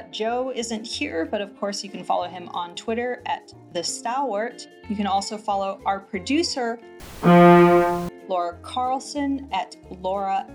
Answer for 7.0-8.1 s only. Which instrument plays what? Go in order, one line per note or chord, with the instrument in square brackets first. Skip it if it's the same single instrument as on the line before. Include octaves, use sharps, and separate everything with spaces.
[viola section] F3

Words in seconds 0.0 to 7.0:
Joe isn't here, but of course you can follow him on Twitter at The Stalwart. You can also follow our producer,